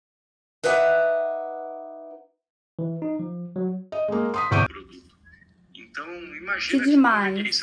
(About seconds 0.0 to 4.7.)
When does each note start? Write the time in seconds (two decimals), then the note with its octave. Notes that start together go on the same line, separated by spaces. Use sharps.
0.63 D#4 B4 D5 E5 F#5
2.79 E3
3.02 D#4
3.19 F3
3.56 F#3
3.92 D#5
4.08 G#3 A#3
4.34 C6 D#6 B6
4.51 E2 C3 C#6 G6 D7 D#7